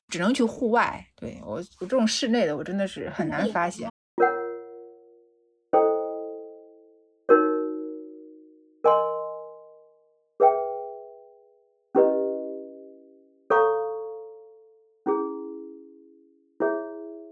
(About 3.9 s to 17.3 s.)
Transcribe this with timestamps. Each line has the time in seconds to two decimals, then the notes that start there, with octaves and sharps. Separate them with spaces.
4.18 F4 A#4 C#5 F#5
5.73 E4 A4 C5 D#5 G5
7.29 D#4 F#4 A#4 C#5
8.84 A#4 D#5 G#5 C6
10.40 G#4 B4 E5 G5
11.95 C#4 E4 G4 B4 D#5
13.50 A4 C#5 F5 A#5 C#6
15.06 C#4 E4 G#4
16.60 E4 G#4 C#5 E5